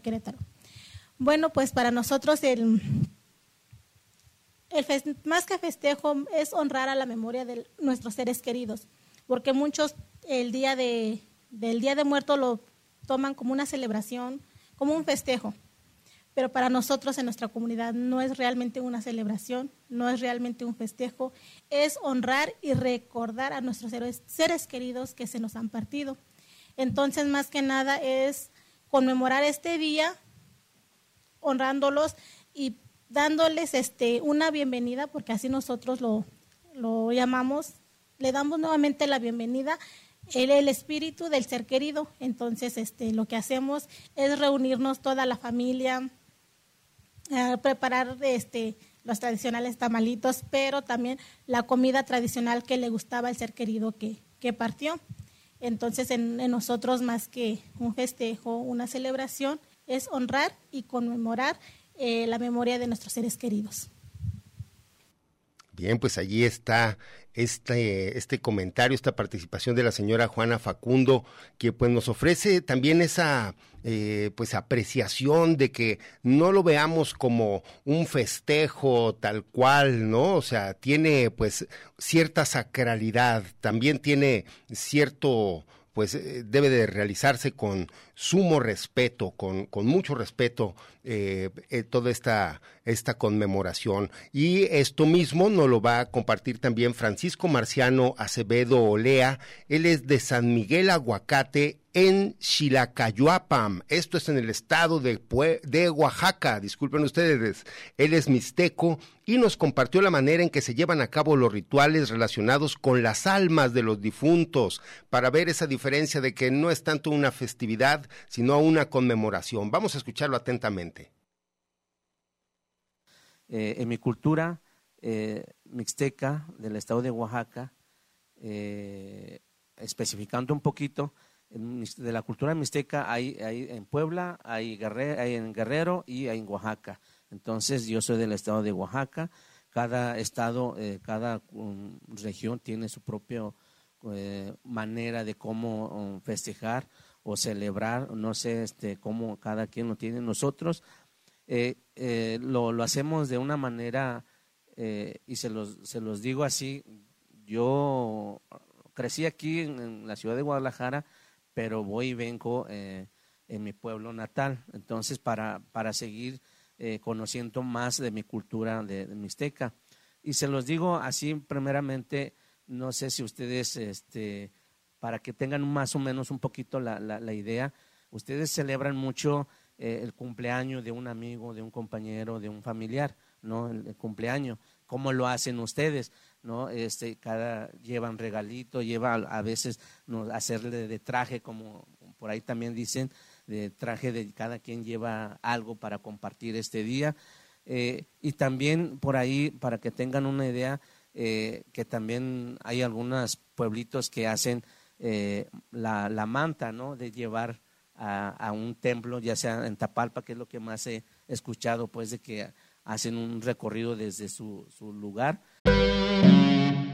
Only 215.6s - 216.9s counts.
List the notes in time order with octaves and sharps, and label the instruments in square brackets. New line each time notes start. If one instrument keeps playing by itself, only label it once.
[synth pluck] G#1 B4 G6 [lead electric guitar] G3
[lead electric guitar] C#3 [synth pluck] F#3 G#3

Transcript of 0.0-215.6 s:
Querétaro. Bueno, pues para nosotros el, el más que festejo es honrar a la memoria de nuestros seres queridos, porque muchos el día de, del Día de Muerto lo toman como una celebración, como un festejo pero para nosotros en nuestra comunidad no es realmente una celebración, no es realmente un festejo, es honrar y recordar a nuestros seres, queridos que se nos han partido. Entonces, más que nada es conmemorar este día, honrándolos y dándoles este, una bienvenida, porque así nosotros lo, lo llamamos, le damos nuevamente la bienvenida el, el, espíritu del ser querido. Entonces, este, lo que hacemos es reunirnos toda la familia, preparar este, los tradicionales tamalitos, pero también la comida tradicional que le gustaba al ser querido que, que partió. Entonces, en, nosotros más que un festejo, una celebración, es honrar y conmemorar eh, la memoria de nuestros seres queridos. Bien, pues allí está este, este comentario, esta participación de la señora Juana Facundo, que pues nos ofrece también esa eh, pues apreciación de que no lo veamos como un festejo tal cual, ¿no? O sea, tiene pues cierta sacralidad, también tiene cierto pues eh, debe de realizarse con sumo respeto, con, con mucho respeto, eh, eh, toda esta, esta conmemoración. Y esto mismo nos lo va a compartir también Francisco Marciano Acevedo Olea. Él es de San Miguel Aguacate, en Xilacayuapam. Esto es en el estado de, Oaxaca, disculpen ustedes. Él es mixteco y nos compartió la manera en que se llevan a cabo los rituales relacionados con las almas de los difuntos, para ver esa diferencia de que no es tanto una festividad, sino una conmemoración. Vamos a escucharlo atentamente. Eh, en mi cultura eh, mixteca del estado de Oaxaca, eh, especificando un poquito, de la cultura mixteca hay, hay en Puebla, hay, hay, en Guerrero y hay en Oaxaca. Entonces yo soy del estado de Oaxaca. Cada estado, eh, cada um, región tiene su propia eh, manera de cómo um, festejar o celebrar. No sé este, cómo cada quien lo tiene. Nosotros eh, lo, lo, hacemos de una manera, y se los, se los digo así, yo crecí aquí en la ciudad de Guadalajara pero voy y vengo eh, en mi pueblo natal. Entonces, para, para seguir eh, conociendo más de mi cultura de, mixteca. Y se los digo así, primeramente, no sé si ustedes, este, para que tengan más o menos un poquito la, la, idea, ustedes celebran mucho eh, el cumpleaños de un amigo, de un compañero, de un familiar, ¿no? El, cumpleaños. ¿Cómo lo hacen ustedes? ¿No? Este, cada, llevan regalito, lleva a, veces no, hacerle de traje, como por ahí también dicen, de traje de cada quien lleva algo para compartir este día. Eh, y también por ahí, para que tengan una idea, eh, que también hay algunos pueblitos que hacen eh, la, la, manta, ¿no? De llevar a, a, un templo, ya sea en Tapalpa, que es lo que más he escuchado, pues de que hacen un recorrido desde su, su lugar,